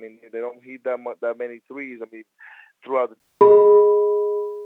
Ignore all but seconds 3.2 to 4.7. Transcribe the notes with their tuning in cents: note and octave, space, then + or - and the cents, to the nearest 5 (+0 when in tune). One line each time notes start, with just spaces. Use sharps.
G#4 +0 D#5 +0 B5 +0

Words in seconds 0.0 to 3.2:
mean, they don't hit that much, that many threes. I mean, throughout the